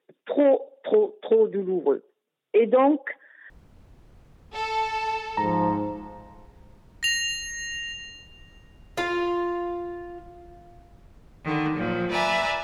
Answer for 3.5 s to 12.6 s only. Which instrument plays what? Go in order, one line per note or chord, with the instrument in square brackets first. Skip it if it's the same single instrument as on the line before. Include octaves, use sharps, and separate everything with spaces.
[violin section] A4
[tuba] G#2 [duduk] F3 [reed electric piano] A#5
[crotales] A#6 F7
[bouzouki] F4 F5
[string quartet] D3 D#3
A#2 F3 F#3
B4 D5 E5 G#5 A#5